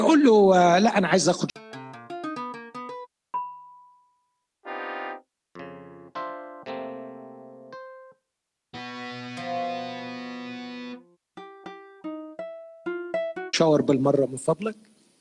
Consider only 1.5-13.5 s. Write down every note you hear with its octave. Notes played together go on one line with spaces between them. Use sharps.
A3
C3
A#2
F4
D#4
B3
A#3
B3
B4
B5
B3 C4 D4 D#4 F4 G4
F2 C#3
D4 F4 C5 E5
C3 A3 A#3 C4
C5
B3 F#4
F3
G4
G4
D#4
E5
F4
E5
F#4